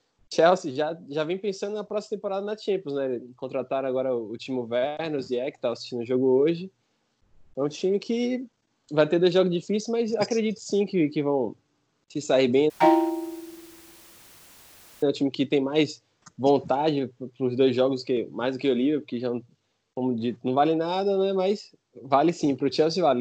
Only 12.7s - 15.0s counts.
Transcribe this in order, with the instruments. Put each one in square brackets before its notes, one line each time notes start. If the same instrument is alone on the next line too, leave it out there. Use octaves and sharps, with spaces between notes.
[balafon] E4 F4 D#5 F5 G5 A#5